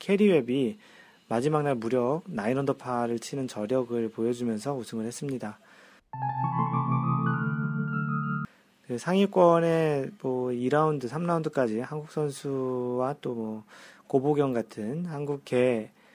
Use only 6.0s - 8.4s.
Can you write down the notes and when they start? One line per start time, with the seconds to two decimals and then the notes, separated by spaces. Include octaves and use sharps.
6.13 C3 A5
6.22 G#5
6.29 C3 A5
6.43 E3 C#6
6.52 B5
6.59 A3 C6
6.66 C#6
6.73 C3 D6
6.88 C3 D6
7.03 E3 D#6
7.18 A3
7.26 F#6
7.33 D3 F6
7.48 D3
7.63 F#3
7.78 A3
7.88 F6
7.93 D3 E6
8.09 D3 D#6
8.23 F#3 F6